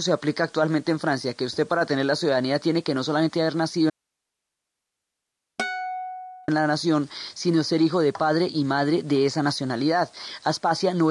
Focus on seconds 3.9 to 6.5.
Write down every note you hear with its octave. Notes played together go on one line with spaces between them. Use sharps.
F#5